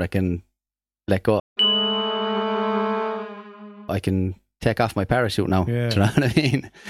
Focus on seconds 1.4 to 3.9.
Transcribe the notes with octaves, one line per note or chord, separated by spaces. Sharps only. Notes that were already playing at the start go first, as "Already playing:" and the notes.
G#3 A3 F#7